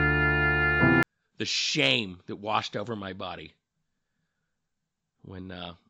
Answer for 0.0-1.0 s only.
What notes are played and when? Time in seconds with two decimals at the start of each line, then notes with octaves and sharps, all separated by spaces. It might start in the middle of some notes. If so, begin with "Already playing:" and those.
Already playing: D2 D3 A3 F4
0.80 C3 E3 B3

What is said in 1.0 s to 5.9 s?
the shame that washed over my body when, uh,